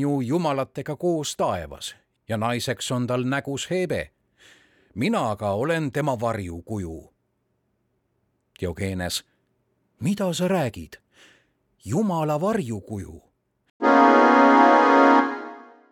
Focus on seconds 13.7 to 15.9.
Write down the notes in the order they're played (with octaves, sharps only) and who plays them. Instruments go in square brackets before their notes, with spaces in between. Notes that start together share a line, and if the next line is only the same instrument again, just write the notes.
[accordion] A#3 B3 C#4 D#4 F4 G#4